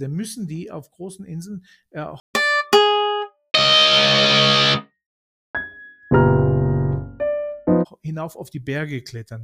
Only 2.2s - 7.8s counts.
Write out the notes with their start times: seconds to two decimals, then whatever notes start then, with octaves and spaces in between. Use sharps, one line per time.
2.35 D5
2.73 G#4
3.55 C#2 D#5
5.55 G#6
6.11 F#1 A#2 B3 G4 A#5 F6
7.20 D5
7.67 F3 B3 D#4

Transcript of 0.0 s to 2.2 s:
Dann müssen die auf großen Inseln äh,